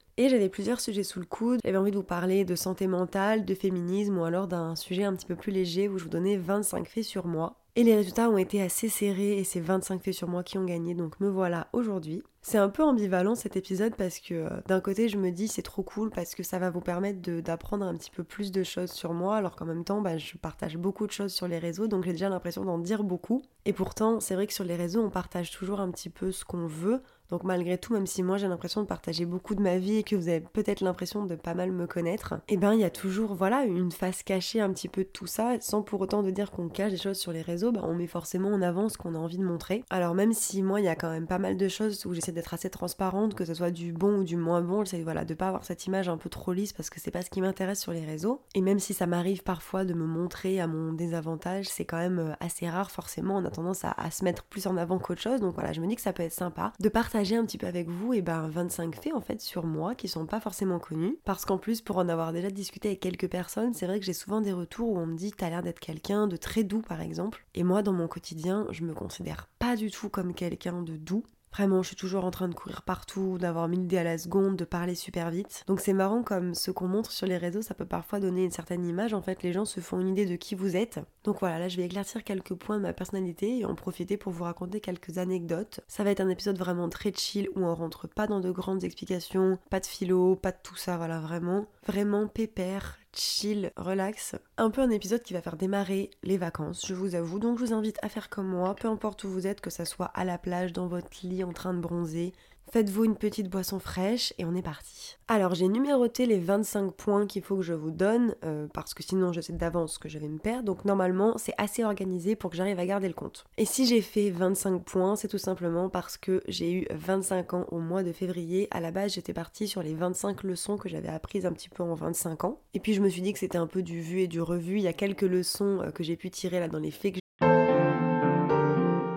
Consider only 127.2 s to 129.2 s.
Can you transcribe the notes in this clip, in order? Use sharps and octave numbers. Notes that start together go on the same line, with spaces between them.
E2 A4 C5
D3 F3 C4
E2
D3 F3 C4
D3 G4 A#4
F3 C4